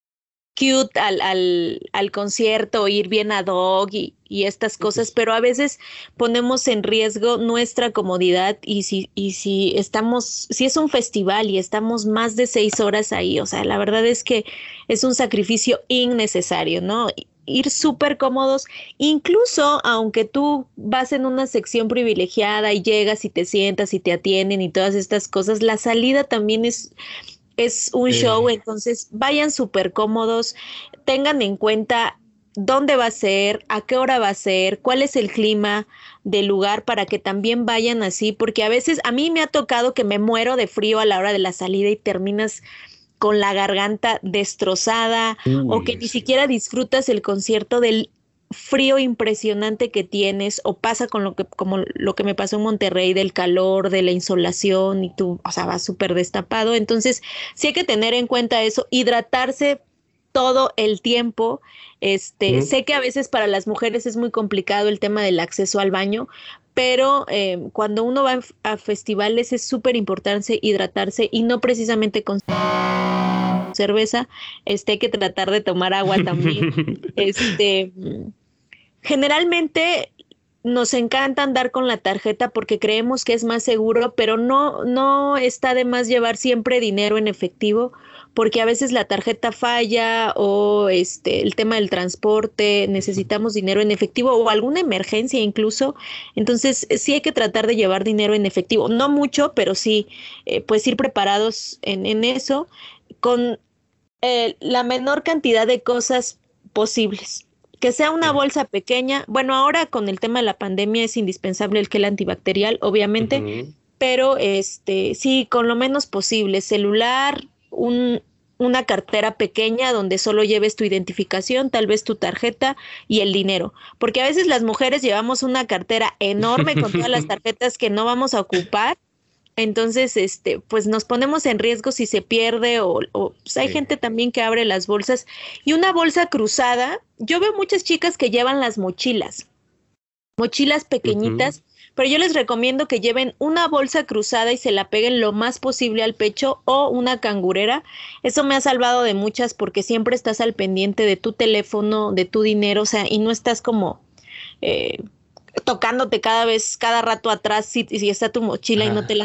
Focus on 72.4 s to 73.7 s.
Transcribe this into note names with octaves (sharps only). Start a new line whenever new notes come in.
F#3 D#5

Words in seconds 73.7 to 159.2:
cerveza, este, hay que tratar de tomar agua también. este, generalmente nos encanta andar con la tarjeta porque creemos que es más seguro, pero no, no está de más llevar siempre dinero en efectivo porque a veces la tarjeta falla o este el tema del transporte, necesitamos dinero en efectivo o alguna emergencia incluso. Entonces sí hay que tratar de llevar dinero en efectivo, no mucho, pero sí, eh, pues ir preparados en, en eso con eh, la menor cantidad de cosas posibles. Que sea una bolsa pequeña. Bueno, ahora con el tema de la pandemia es indispensable el gel antibacterial, obviamente, pero este sí, con lo menos posible, celular, un, una cartera pequeña donde solo lleves tu identificación, tal vez tu tarjeta y el dinero. Porque a veces las mujeres llevamos una cartera enorme con todas las tarjetas que no vamos a ocupar. Entonces, este, pues nos ponemos en riesgo si se pierde o, pues hay gente también que abre las bolsas. Y una bolsa cruzada, yo veo muchas chicas que llevan las mochilas, mochilas pequeñitas pero yo les recomiendo que lleven una bolsa cruzada y se la peguen lo más posible al pecho o una cangurera. Eso me ha salvado de muchas porque siempre estás al pendiente de tu teléfono, de tu dinero, o sea, y no estás como eh, tocándote cada vez, cada rato atrás si, si está tu mochila y no te la